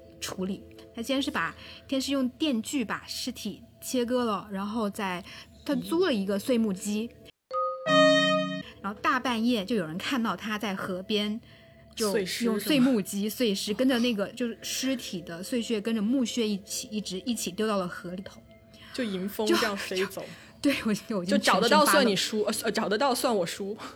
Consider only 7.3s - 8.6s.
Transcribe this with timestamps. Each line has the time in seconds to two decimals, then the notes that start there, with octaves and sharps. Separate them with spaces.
7.51 C5 D#6
7.86 D#3 F#3 C#4 D#5